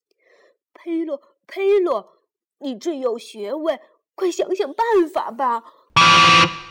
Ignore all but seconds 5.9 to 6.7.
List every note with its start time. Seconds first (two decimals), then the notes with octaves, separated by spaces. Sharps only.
5.97 E3 F3